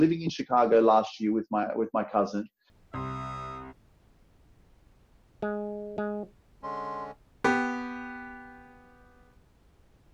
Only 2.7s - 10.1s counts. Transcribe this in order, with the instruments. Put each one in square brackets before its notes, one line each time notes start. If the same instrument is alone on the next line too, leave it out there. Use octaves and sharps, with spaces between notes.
[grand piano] C2 C6 [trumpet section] E5 D#6
[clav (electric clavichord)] G#3
G#3
[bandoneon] D3 G#3 C#4 [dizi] C6
[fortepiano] B3 G4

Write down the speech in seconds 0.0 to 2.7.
living in Chicago last year with my with my cousin,